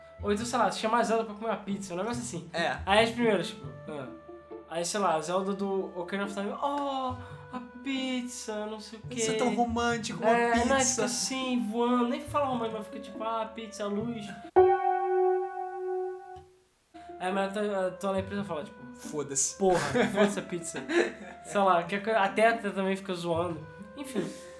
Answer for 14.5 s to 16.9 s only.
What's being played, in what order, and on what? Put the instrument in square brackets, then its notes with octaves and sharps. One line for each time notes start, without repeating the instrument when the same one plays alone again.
[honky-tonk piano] F#4 G5